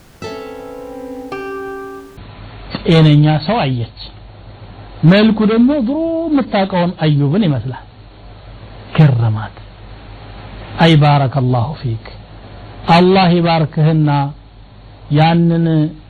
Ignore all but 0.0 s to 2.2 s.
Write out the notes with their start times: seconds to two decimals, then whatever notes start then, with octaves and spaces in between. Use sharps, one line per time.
0.22 C4 C#4 A4 B4 E5
1.32 G4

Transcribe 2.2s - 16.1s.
ጤነኛ ሰው አየች። መልኩ ደግሞ ድሮ የምታውቀውን አዩብን ይመስላል። ገረማት። أي بارك فيك። አላህ ይባርክህና ያንን